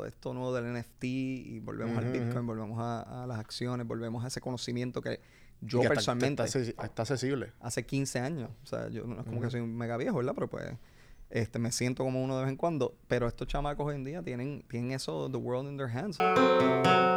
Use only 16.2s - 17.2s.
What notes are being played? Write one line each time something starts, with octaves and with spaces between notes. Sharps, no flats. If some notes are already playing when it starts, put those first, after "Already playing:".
Already playing: F#3 A3
C4
C3
F#3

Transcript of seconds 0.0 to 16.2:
Esto nuevo del NFT y volvemos al Bitcoin, volvemos a, a las acciones, volvemos a ese conocimiento que yo que personalmente Está, accesi- está accesible. hace 15 años. O sea, yo no es como que soy un mega viejo, ¿verdad? Pero pues este me siento como uno de vez en cuando. Pero estos chamacos hoy en día tienen, tienen eso, the world in their hands.